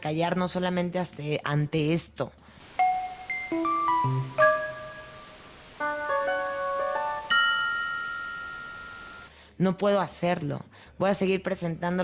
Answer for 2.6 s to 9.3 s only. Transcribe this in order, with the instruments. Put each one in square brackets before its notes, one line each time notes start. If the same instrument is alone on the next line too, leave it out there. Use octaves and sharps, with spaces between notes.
[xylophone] F#5
[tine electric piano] C7
E4
D6
B5
C3
[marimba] D#5 D6 G#6
[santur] D4
C#5
F#5
D5
A5
[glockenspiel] E6 F6 A#6 F#7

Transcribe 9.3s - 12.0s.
No puedo hacerlo. Voy a seguir presentando